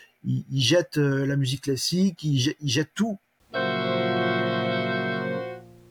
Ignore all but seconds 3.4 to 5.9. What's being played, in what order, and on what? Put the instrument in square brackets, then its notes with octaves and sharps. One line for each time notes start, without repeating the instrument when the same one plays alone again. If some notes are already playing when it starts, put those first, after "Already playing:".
[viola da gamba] A#2 F3 [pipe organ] C#3 F#3 A#3 [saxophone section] F#4 C5 [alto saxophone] E5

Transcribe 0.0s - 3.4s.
ils, ils jettent euh, la musique classique, ils, jettent- ils jettent tout.